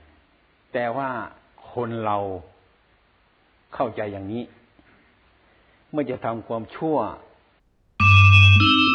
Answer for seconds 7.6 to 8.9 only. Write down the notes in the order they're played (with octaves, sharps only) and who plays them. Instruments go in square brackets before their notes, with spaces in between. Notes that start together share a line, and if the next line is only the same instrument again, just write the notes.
[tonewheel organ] G2 G#3 [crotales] D6 D#7 E7
[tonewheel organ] C4 D#4 [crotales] E6